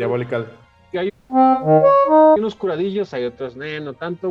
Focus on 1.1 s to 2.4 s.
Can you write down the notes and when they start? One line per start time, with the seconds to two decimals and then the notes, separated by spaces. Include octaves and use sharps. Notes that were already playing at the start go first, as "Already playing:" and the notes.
1.32 C4
1.63 D#3
1.83 C#5
2.07 D#4